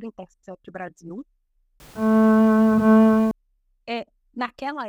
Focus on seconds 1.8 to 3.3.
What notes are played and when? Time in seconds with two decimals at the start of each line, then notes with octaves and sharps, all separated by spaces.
1.99 A3
2.81 A3